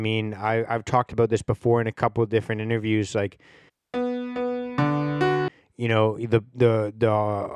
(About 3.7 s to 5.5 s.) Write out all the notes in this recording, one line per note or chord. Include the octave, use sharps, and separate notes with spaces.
B3
B3
D3
F#4